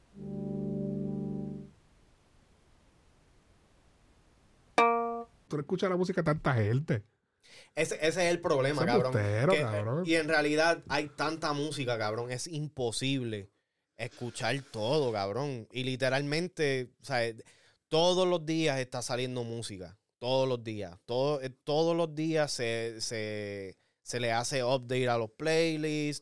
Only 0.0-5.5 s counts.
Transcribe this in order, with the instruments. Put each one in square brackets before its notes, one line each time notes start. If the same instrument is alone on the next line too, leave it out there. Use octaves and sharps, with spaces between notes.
[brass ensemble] D2 G3
[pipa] A#3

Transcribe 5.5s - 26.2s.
Tú no escuchas la música de tanta gente. Ese, ese es el problema, cabrón. Que- cabrón. Y en realidad hay tanta música, cabrón. Es imposible escuchar todo, cabrón. Y literalmente, o sea, todos los días está saliendo música. Todos los días. Todo- eh, todos los días se, se, se le hace update a los playlists.